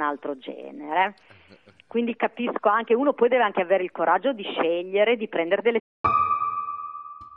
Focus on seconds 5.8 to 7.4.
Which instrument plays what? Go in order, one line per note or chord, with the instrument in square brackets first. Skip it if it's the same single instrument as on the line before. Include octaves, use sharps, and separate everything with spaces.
[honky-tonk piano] D6 D#6